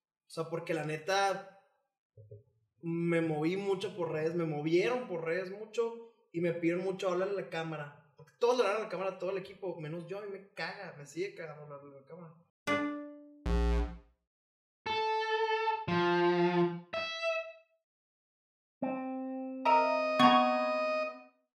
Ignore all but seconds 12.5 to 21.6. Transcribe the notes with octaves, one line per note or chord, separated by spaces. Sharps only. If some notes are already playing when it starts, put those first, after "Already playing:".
D4
A#1
A4
F3
E5
C4
A#4 D#5 E5 A#5
B3 A#5 C#6 G#6